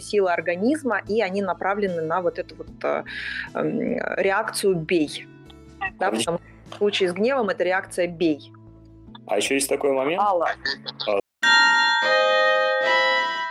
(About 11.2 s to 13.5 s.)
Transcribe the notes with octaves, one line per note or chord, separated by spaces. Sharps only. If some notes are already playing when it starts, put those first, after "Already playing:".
A5 A#5 F6 G6 A#6
C5 D#5 G#5
E5 B5